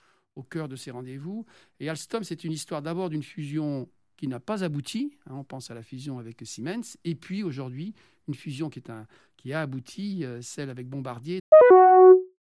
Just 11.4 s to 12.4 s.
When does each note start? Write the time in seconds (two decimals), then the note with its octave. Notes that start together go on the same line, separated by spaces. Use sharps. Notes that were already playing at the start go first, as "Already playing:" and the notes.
11.52 D#5
11.61 B4
11.70 F#4